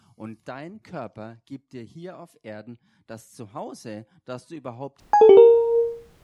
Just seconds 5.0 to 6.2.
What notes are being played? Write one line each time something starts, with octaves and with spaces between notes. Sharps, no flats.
G#5
A4
G4
A#4